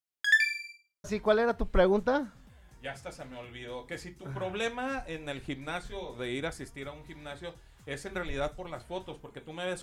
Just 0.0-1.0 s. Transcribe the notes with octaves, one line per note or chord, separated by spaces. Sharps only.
G#6
A6
D7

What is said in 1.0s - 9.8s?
sí, ¿cuál era tu pregunta? Ya hasta se me olvidó. Que si tu problema en el gimnasio, de ir a asistir a un gimnasio, es en realidad por las fotos. Porque tú me habías